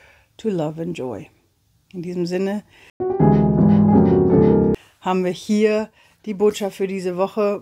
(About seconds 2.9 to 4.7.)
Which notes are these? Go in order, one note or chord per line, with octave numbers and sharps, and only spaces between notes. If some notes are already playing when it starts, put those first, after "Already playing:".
F#4
G4
D2 C3 E3 G#3 G#4
G#1 G#2 E3 G3
G#4
F2 C#3 F#3 A#3 G4
F#4
D#2 C#3 F3 G#3 B3 A4
A#4